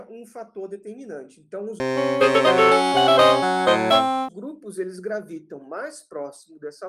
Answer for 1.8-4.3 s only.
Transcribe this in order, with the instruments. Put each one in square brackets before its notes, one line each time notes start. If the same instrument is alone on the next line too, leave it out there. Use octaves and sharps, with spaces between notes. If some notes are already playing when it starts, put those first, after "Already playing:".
Already playing: [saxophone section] C3
C#4
C3 G#4 C5
A4 C#5
F#3 C5 D#5
A4 C#5
C#4
C3 F#5
E5
C#4 C5 D#5
F#3
A2 C5 D#5
C4 C#5 E5